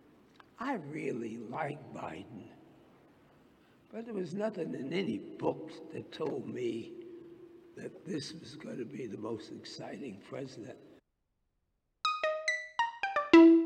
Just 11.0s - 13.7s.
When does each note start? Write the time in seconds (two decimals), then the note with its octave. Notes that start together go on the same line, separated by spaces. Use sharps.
12.05 D#6
12.24 D#5
12.48 B6
12.79 A#5
13.03 G5
13.16 D5
13.33 E4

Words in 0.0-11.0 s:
I really like Biden, but there was nothing in any books that told me that this was going to be the most exciting president